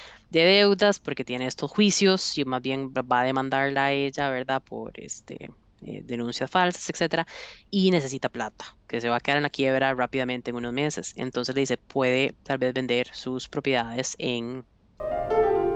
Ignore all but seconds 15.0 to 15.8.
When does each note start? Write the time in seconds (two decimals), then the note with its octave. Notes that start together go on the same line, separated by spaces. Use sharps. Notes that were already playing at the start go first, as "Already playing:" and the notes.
Already playing: C5 D5 D#5
15.11 F5
15.30 A4
15.43 G4
15.55 F4